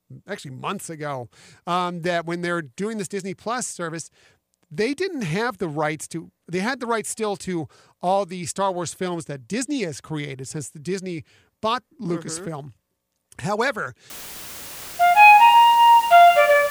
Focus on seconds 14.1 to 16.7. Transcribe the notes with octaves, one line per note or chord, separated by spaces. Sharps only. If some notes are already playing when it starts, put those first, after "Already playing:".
F5
G#5
A#5
F5
D5
D5